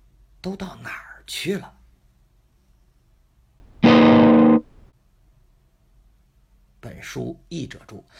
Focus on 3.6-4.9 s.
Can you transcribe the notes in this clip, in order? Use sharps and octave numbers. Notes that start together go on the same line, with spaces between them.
A#3 D#4 B4 C5 D#5